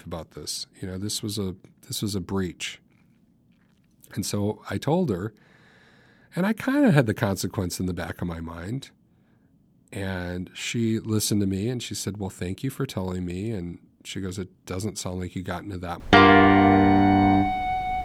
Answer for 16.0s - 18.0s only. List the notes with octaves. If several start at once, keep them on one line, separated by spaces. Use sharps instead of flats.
G2 A#3 F4 F#5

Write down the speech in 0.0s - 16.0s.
about this. You know, this was a this was a breach, and so I told her, and I kind of had the consequence in the back of my mind. And she listened to me and she said, Well, thank you for telling me. And she goes, It doesn't sound like you got into that